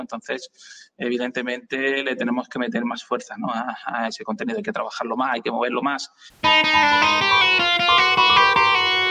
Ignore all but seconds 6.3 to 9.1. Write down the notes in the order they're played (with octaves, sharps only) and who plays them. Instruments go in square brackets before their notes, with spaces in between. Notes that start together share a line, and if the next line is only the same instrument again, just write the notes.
[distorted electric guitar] D#4 [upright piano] A5 B5
[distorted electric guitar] D#4
[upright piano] A5 B5
[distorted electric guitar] D4
[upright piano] B5
[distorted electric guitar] D#4 [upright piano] A#5 C6
[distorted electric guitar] G4
[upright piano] B5 C#6
[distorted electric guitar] F#4
F4
F4
[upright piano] C6 D6
[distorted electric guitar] F#4
[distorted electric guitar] F#4 [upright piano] B5 C#6
[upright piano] D6
[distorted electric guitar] G4 [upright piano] B5 C#6
[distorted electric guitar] G4 [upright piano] A#5 C6
[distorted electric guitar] F#4